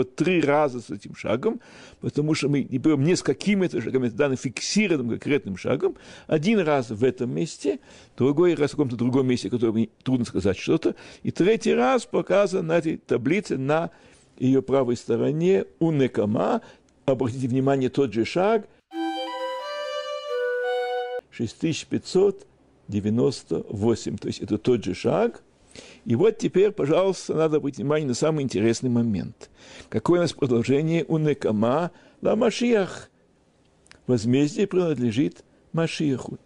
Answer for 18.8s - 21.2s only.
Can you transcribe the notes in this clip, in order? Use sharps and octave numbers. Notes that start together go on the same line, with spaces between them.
E4 G5
C5
B5
C5
D5
B4
F#5